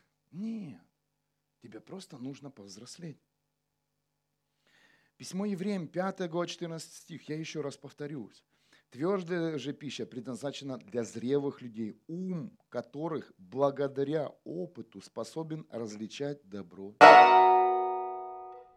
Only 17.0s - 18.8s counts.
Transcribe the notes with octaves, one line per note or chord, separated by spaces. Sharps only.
B3 F#4 A#4 E5 F#5